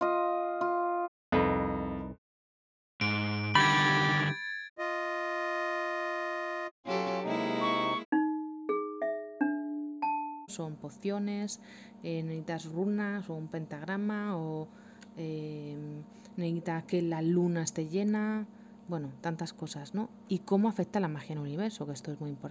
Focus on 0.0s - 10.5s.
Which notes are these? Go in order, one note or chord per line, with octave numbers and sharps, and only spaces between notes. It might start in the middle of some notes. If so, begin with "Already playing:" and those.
F4 D#5
F4
C2 F2 D#4 B4
G#2 D7
D3 D#3 G3 G4 B5 G#6 A6
F4 D#5
F#3 C#4 F4 G4 A4
C3 G#3 A#3 D#4 E4
C#6
D#4
G#4
E5
D4
A5